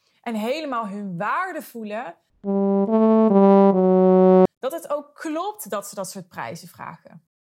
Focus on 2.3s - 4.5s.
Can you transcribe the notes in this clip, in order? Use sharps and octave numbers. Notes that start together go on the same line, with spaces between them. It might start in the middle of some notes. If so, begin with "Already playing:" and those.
G3
A3
G3
F#3